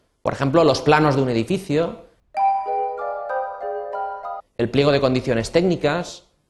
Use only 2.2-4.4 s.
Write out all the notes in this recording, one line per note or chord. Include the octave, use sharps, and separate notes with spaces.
D#5 G5 B5
G#4 B4 D#5
D5 F5 G#5 D6 F6
C5 G5 B5 D#6 G6
G#4 D5 F5
D#5 G5 B5 F6
F5 B5 D#6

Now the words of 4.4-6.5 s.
el pliego de condiciones técnicas,